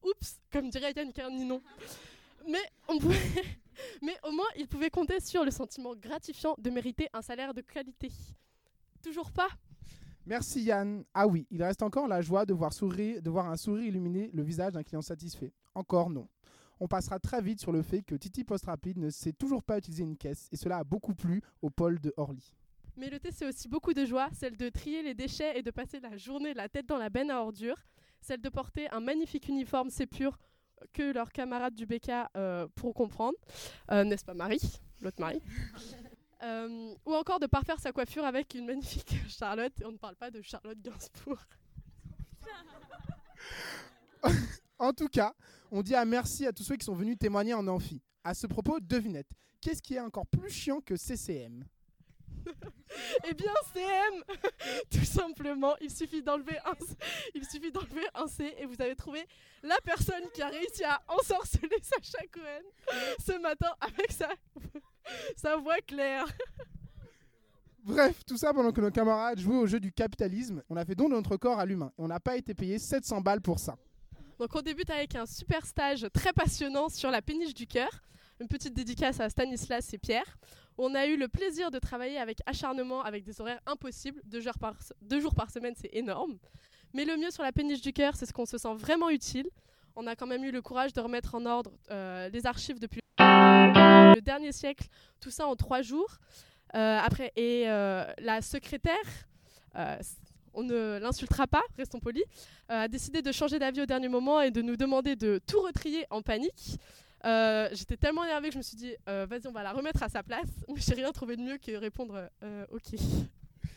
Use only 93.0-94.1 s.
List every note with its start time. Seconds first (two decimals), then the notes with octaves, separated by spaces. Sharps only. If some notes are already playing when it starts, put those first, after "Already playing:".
93.20 G3 C4 F#4 A4
93.76 G3 C4 E4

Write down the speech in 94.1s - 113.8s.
le dernier siècle, tout ça en trois jours. Euh, après, et euh, la secrétaire, on ne l'insultera pas, restons polis, a décidé de changer d'avis au dernier moment et de nous demander de tout retrier en panique. Euh, j'étais tellement énervée que je me suis dit, euh, vas-y, on va la remettre à sa place. Mais j'ai rien trouvé de mieux que répondre, euh, ok.